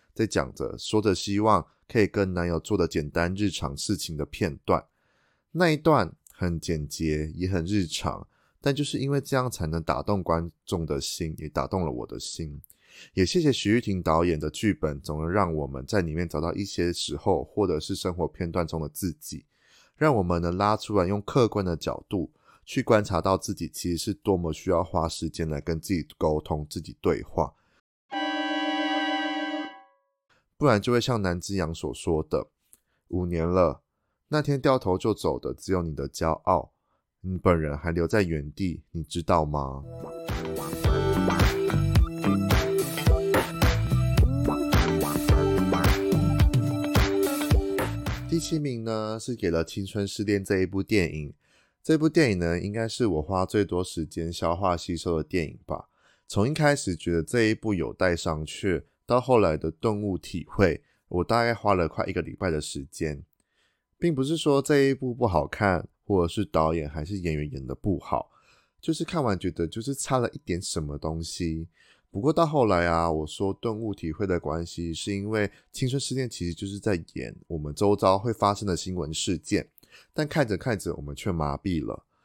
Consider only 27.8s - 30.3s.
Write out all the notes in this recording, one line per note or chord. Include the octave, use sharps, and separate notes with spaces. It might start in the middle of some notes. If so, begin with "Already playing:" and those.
D4 D#4 C#5 G5 B5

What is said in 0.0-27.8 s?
在讲着说着希望可以跟男友做的简单日常事情的片段。那一段很简洁，也很日常，但就是因为这样才能打动观众的心，也打动了我的心。也谢谢徐玉婷导演的剧本，总能让我们在里面找到一些时候，或者是生活片段中的自己，让我们能拉出来，用客观的角度去观察到自己其实是多么需要花时间来跟自己沟通、自己对话，